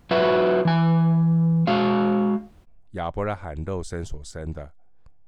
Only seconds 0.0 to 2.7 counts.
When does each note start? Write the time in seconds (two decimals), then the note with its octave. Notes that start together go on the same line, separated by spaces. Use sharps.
0.11 F#3 F4 F#4 B4 E5 F#5
0.65 E3 G#5
1.67 G#3 F#4 F5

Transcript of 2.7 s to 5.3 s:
亚伯拉罕肉身所生的，